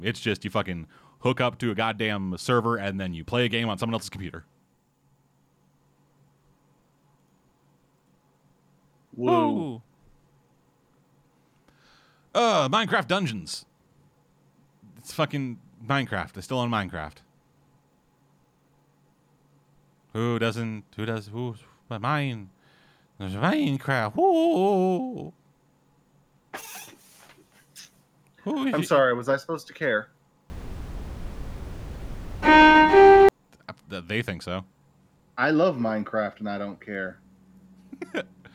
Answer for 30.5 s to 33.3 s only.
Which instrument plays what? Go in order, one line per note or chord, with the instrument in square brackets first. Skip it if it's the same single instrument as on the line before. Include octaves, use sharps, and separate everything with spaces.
[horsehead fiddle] D#4
G4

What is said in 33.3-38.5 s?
Uh, They think so. I love Minecraft and I don't care.